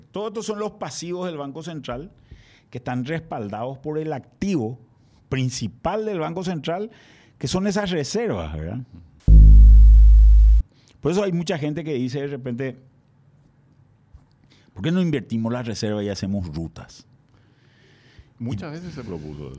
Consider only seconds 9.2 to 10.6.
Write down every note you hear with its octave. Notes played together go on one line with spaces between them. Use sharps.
G#1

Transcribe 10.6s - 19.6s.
Por eso hay mucha gente que dice de repente, ¿por qué no invertimos las reservas y hacemos rutas? Muchas veces se propuso.